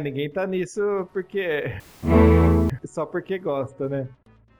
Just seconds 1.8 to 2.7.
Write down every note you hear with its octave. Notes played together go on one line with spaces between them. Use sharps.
E2 E3 A3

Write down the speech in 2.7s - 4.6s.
só porque gosta, né?